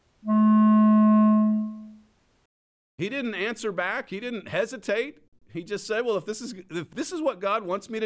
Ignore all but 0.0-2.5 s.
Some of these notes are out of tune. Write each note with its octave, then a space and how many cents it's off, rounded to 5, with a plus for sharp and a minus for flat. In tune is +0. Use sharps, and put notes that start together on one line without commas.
A3 -45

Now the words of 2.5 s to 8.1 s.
He didn't answer back. He didn't hesitate. He just said, "Well, if this is if this is what God wants me to